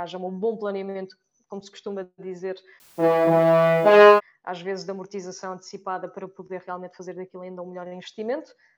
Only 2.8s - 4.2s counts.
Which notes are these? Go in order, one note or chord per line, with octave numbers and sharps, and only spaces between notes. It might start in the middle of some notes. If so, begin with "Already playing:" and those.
E3
E3
G#3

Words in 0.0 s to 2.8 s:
haja um bom planeamento, como se costuma dizer,